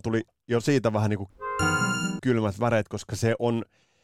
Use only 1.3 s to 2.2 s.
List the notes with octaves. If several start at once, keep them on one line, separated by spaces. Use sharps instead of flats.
G#4 A#4 C5
F#2 D#3 E3 B3 F6
B2 F#3 G3
F3 G3